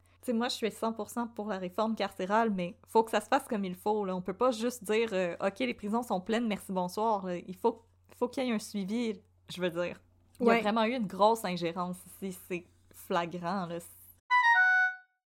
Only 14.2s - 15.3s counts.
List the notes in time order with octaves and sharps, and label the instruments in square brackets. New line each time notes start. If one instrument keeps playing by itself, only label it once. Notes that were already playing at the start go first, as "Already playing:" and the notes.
[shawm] B5
A#5
F#5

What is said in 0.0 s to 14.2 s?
sais, moi je suis 100% pour la réforme carcérale, mais faut que ça se fasse comme il faut, là. on peut pas juste dire, euh, ok, les prisons sont pleines, merci, bonsoir, là. il faut, faut qu'il y ait un suivi, je veux dire. Il y a vraiment eu une grosse ingérence ici, c'est flagrant, là.